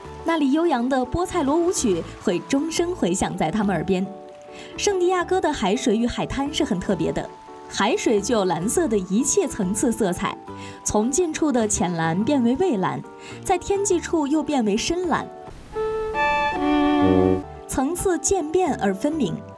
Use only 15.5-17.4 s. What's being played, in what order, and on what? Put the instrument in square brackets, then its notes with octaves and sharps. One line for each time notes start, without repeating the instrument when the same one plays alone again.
[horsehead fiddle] A4
D5 A5
D4 F#4
[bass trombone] F#2